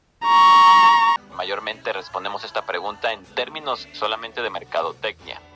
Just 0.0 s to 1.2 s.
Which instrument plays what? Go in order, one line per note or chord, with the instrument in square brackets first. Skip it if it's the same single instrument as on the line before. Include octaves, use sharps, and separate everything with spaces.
[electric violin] A#5 C#6